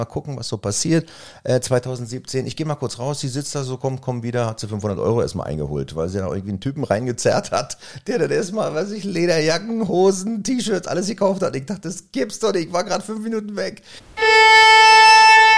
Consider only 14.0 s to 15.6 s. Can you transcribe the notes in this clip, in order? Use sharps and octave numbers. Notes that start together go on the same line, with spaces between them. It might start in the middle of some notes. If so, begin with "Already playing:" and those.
A4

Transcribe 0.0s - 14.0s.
mal gucken, was so passiert. Äh, 2017, ich gehe mal kurz raus, sie sitzt da so, kommt, komm wieder, hat sie 500 Euro erstmal eingeholt, weil sie da irgendwie einen Typen reingezerrt hat, der dann erstmal, weiß ich, Lederjacken, Hosen, T-Shirts, alles gekauft hat. Ich dachte, das gibt's doch nicht, ich war gerade fünf Minuten weg.